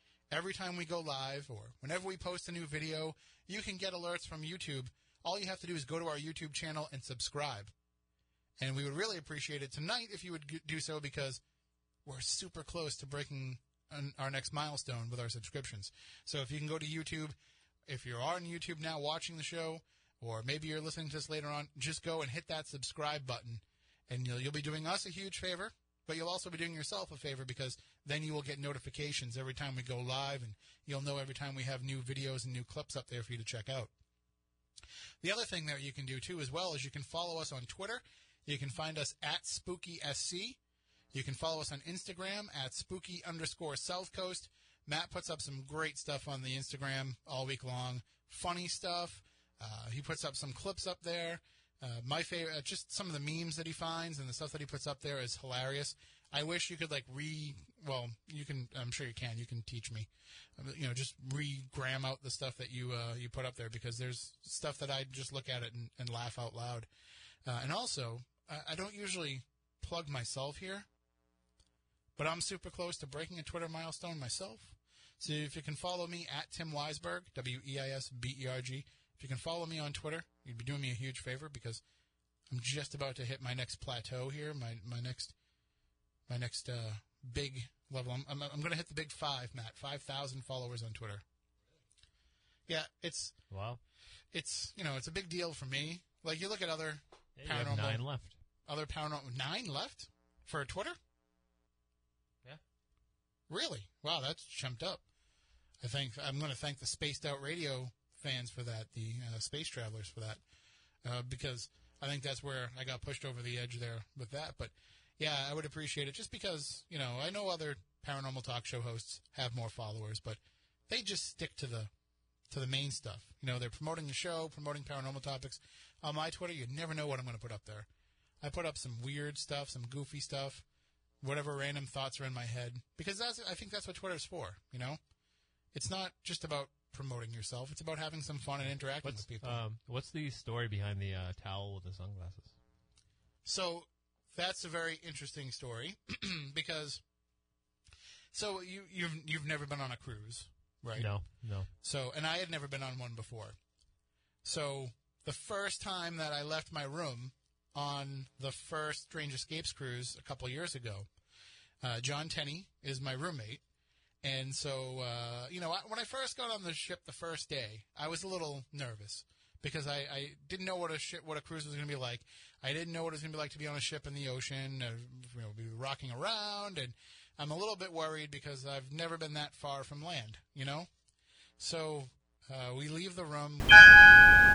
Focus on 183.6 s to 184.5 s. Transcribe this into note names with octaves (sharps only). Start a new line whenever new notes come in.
G#5 F#6 G#6 D7 D#7 G7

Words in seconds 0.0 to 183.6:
Every time we go live or whenever we post a new video, you can get alerts from YouTube. All you have to do is go to our YouTube channel and subscribe. And we would really appreciate it tonight if you would do so because we're super close to breaking our next milestone with our subscriptions. So if you can go to YouTube, if you're on YouTube now watching the show, or maybe you're listening to this later on, just go and hit that subscribe button, and you'll you'll be doing us a huge favor, but you'll also be doing yourself a favor because then you will get notifications every time we go live, and you'll know every time we have new videos and new clips up there for you to check out. The other thing that you can do too, as well, is you can follow us on Twitter. You can find us at SpookySC. You can follow us on Instagram at spooky underscore South Coast. Matt puts up some great stuff on the Instagram all week long. Funny stuff. Uh, he puts up some clips up there. Uh, my favorite, uh, just some of the memes that he finds and the stuff that he puts up there is hilarious. I wish you could like re, well, you can, I'm sure you can, you can teach me, Um, you know, just re-gram out the stuff that you, uh, you put up there because there's stuff that I just look at it and, and laugh out loud. Uh, and also, I, I don't usually plug myself here, but I'm super close to breaking a Twitter milestone myself. So if you can follow me at Tim Weisberg, W E I S B E R G, if you can follow me on Twitter, you'd be doing me a huge favor because I'm just about to hit my next plateau here, my my next my next uh, big level. I'm I'm, I'm going to hit the big five, Matt. Five thousand followers on Twitter. Yeah, it's Wow. it's you know it's a big deal for me. Like you look at other Yeah, you have paranormal nine left. other paranormal nine left for Twitter. Yeah. Really? Wow, that's jumped up. I think I'm going to thank the Spaced Out Radio fans for that, the uh, space travelers for that, uh, because I think that's where I got pushed over the edge there with that. But yeah, I would appreciate it just because you know I know other paranormal talk show hosts have more followers, but they just stick to the to the main stuff. You know, they're promoting the show, promoting paranormal topics. On my Twitter, you never know what I'm going to put up there. I put up some weird stuff, some goofy stuff, whatever random thoughts are in my head, because that's I think that's what Twitter's for. You know, it's not just about promoting yourself; it's about having some fun and interacting What's with people. um, what's the story behind the uh, towel with the sunglasses? So that's a very interesting story because so you you've you've never been on a cruise, right? No, no. So and I had never been on one before. So the first time that I left my room on the first Strange Escapes cruise a couple years ago, uh, John Tenney is my roommate. And so, uh, you know, when I first got on the ship the first day, I was a little nervous because I, I didn't know what a ship, what a cruise was going to be like. I didn't know what it was going to be like to be on a ship in the ocean, uh, you know, be rocking around, and I'm a little bit worried because I've never been that far from land, you know. So uh, we leave the room.